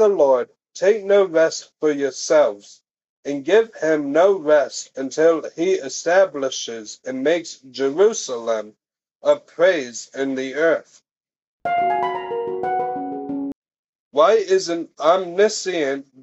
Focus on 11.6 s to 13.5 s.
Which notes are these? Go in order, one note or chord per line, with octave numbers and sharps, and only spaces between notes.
C#5 F5
F#4 F5
G#5
F#4 B5
C#5 A#5
A#4
F#4
B4 F#5
B4
C#4
G#4
C#4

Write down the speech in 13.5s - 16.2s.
Why is an omniscient